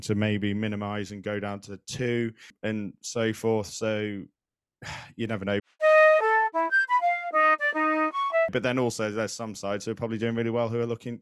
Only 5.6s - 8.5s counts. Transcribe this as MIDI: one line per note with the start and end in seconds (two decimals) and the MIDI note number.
5.80 6.20 75
6.21 6.46 69
6.53 6.68 64
6.72 6.82 91
6.88 6.98 83
7.00 7.28 77
7.31 7.53 63
7.59 7.71 74
7.73 8.10 63
8.12 8.30 85
8.31 8.44 76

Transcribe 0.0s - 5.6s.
to maybe minimise and go down to two and so forth. So you never know.